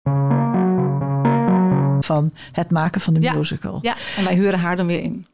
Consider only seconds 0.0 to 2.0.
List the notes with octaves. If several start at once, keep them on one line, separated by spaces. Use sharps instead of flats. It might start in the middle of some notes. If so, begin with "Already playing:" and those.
C#3
A#3
F#3
C#3
C#3
A#3
F#3
C#3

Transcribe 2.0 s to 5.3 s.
van het maken van de Ja. musical. Ja, en wij huren haar dan weer in.